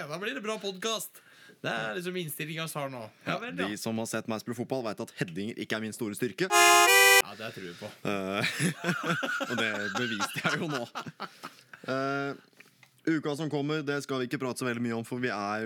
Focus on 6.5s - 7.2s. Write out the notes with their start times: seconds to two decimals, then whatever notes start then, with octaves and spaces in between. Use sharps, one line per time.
6.51 F4 G#4
6.87 G4 B4